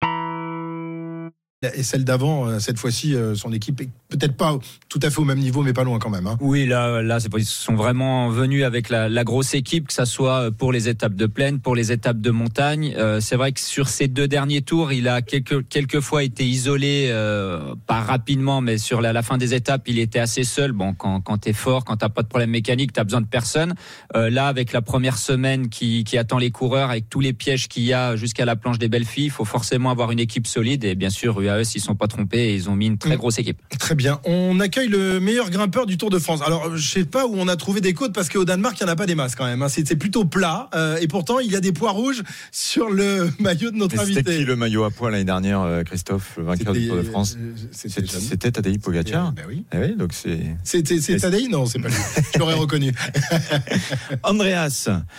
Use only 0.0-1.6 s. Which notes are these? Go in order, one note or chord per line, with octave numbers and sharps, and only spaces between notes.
E3 A#5 B5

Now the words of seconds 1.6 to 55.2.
celle d'avant. Cette fois-ci, son équipe est peut-être pas tout à fait au même niveau, mais pas loin quand même. Hein. Oui, là, là, ils sont vraiment venus avec la, la grosse équipe, que ça soit pour les étapes de plaine, pour les étapes de montagne. Euh, c'est vrai que sur ces deux derniers tours, il a quelques quelques fois été isolé, euh, pas rapidement, mais sur la, la fin des étapes, il était assez seul. Bon, quand quand t'es fort, quand t'as pas de problème mécanique, t'as besoin de personne. Euh, là, avec la première semaine qui qui attend les coureurs, avec tous les pièges qu'il y a jusqu'à la planche des belles filles, il faut forcément avoir une équipe solide. Et bien sûr, UAE, s'ils sont pas trompés, ils ont mis une très Mm. grosse équipe. Très bien. On accueille le meilleur grimpeur du Tour de France. Alors, je sais pas où on a trouvé des côtes parce qu'au Danemark, il n'y en a pas des masses quand même. hein. C'est c'est plutôt plat. euh, et pourtant, il y a des pois rouges sur le maillot de notre Mais C'était qui invité. le maillot à poids l'année dernière, euh, Christophe, le vainqueur du Tour de France Euh, C'était Tadej Pogacar. Ben oui. Eh oui, donc c'est C'était c'est Tadei Non, c'est pas lui. Je l'aurais reconnu. Andreas.